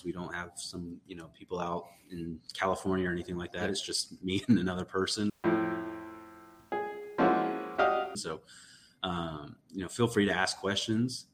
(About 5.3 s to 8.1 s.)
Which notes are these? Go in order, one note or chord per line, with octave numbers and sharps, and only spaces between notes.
F2 A2
G#4
F3 G#3 A#3 C#4 E4 F#4
F#4 G4 D#5 F5 D#6